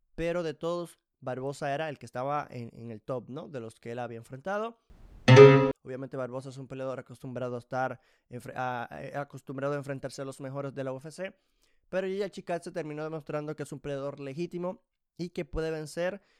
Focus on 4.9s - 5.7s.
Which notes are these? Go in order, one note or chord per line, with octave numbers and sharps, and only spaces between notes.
C3
C#3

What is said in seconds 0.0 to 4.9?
pero de todos Barbosa era el que estaba en, el top, ¿no? De los que él había enfrentado.